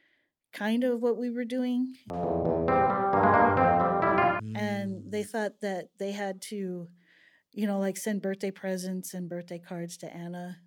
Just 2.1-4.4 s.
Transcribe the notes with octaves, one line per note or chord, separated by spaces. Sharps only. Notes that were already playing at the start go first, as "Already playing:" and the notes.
Already playing: F2
E2
E2
G3 C4
G3
G2 A#3
G#3
G2 A#3
F2 C4
G3 C4
G3 E4
F4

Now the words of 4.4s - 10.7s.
and Mm. they thought that they had to you know, like send birthday presents and birthday cards to Anna.